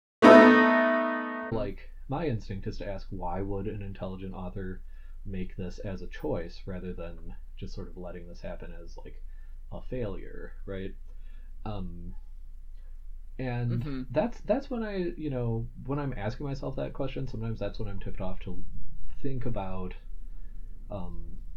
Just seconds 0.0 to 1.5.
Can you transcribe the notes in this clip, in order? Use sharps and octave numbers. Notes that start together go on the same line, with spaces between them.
A3 B3 D#4 A4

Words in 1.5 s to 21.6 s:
like my instinct is to ask why would an intelligent author make this as a choice rather than just sort of letting this happen as like a failure, right? Um, and Mhm. that's that's when I you know when I'm asking myself that question, sometimes that's when I'm tipped off to think about um,